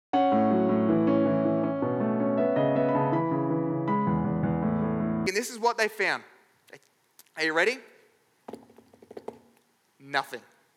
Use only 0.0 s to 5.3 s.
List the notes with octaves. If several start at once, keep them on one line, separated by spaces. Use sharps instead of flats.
C#4 F#5
A2
F#3
A2
E3
C#4
E3
E3
C#4
B2
A3
C#4
B3 E5
C#3 D#5
B3 E5
B5
C#3 A5
E3 B5
C#3
E3
C#3
G#3 B5
E2
E2
E2
A2
A2
A2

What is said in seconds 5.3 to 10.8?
And this is what they found. Are you ready? Nothing.